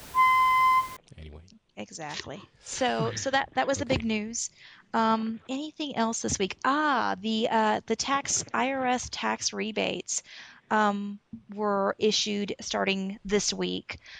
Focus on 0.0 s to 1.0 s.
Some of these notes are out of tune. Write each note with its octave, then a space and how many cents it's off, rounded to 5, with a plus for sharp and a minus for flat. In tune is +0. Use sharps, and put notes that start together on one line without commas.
C6 -25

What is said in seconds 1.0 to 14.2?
Anyway. Exactly. So, so that that was the big news. Um, anything else this week? Ah, the uh, the tax IRS tax rebates um, were issued starting this week.